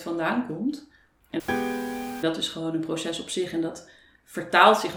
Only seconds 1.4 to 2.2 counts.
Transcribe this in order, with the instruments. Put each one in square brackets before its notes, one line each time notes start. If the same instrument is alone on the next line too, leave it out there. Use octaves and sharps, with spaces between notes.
[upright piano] G#3 B3 G4 G5 G#6